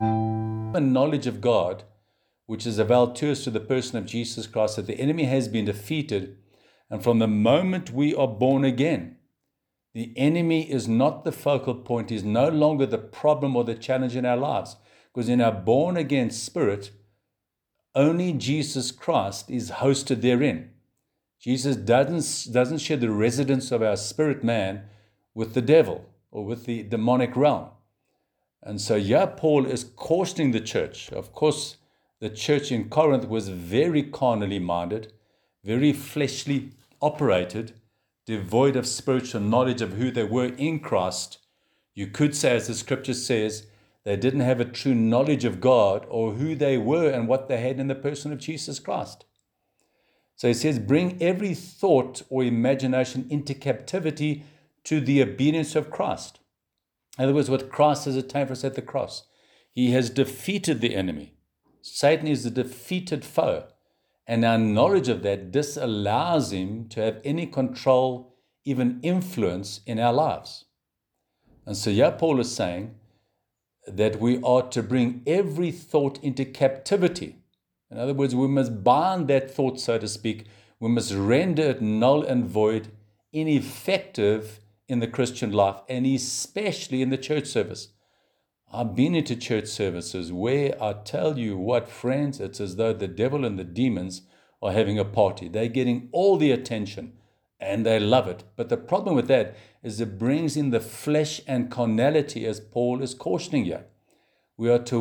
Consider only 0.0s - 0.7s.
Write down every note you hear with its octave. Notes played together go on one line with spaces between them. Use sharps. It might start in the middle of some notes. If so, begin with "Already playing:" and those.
Already playing: A2 G5